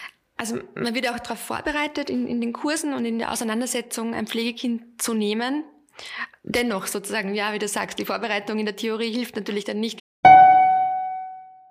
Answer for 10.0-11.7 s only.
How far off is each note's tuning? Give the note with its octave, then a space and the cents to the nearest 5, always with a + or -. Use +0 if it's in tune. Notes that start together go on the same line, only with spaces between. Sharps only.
F#5 +25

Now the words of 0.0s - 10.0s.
Also man wird auch darauf vorbereitet, in, in den Kursen und in der Auseinandersetzung ein Pflegekind zu nehmen. dennoch sozusagen, ja, wie du sagst, die Vorbereitung in der Theorie hilft natürlich dann nicht,